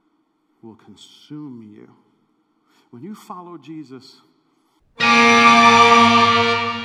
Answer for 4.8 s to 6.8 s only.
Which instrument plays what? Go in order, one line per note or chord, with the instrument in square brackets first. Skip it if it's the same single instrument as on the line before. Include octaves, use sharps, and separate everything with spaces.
[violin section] A#3 D6 [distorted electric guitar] A#4 G#5